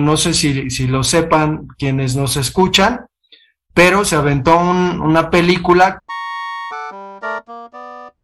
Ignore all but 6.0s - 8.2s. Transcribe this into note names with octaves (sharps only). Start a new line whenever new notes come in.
A#5 C#6
A4 F#5 D6
G3
A3 A#4 D5 A#5
A#3
B3 D5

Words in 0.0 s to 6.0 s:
no sé si, si lo sepan quienes nos escuchan, pero se aventó un, una película